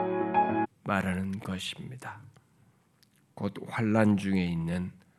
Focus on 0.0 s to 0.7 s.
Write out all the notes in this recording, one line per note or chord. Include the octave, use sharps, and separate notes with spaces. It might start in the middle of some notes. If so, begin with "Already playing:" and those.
Already playing: A2 F#3 G#5
F#3
G#5
A2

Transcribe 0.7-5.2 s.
말하는 것입니다. 곧 환란 중에 있는